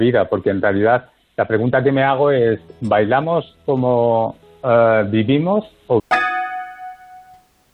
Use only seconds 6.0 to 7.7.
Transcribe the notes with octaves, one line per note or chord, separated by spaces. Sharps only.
F#5 D#6 G#6 A6 D#7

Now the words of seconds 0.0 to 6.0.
vida, porque en realidad la pregunta que me hago es, ¿bailamos como eh, vivimos o